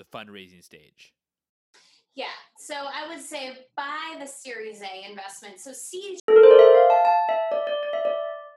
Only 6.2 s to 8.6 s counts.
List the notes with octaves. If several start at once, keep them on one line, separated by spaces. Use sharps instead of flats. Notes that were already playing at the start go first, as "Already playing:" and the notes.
A4
A#4
C5
D5
E5
F5
A5
A5
E5
D5
D5
D5
E5
D5